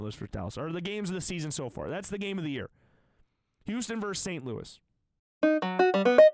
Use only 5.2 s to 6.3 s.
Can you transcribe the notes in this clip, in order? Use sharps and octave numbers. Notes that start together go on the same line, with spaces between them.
D#4
F#3
F#4
G3
B3
D#5